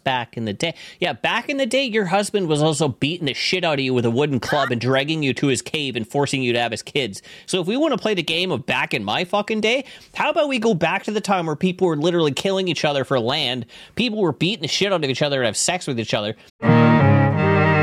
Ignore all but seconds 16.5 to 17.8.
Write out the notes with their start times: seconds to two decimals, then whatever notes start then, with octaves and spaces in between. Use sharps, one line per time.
16.64 A#2 D#3 A#3
17.00 G#2 C#3 G#3
17.36 G2 D#3 G3